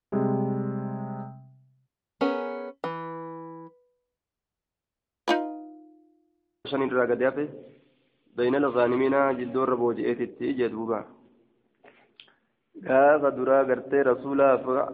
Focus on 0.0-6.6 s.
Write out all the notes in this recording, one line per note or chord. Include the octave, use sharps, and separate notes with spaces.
C3 G3 G#3
B3 C#4 G#4 A#4 G#5
E3
D#4 F4 B4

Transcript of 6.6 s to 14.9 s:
shan irraa gadi hafe bayna alghaanimiina jiddoorra booji'eetitti ije duuba gaafa duraa gartee rasuulaaf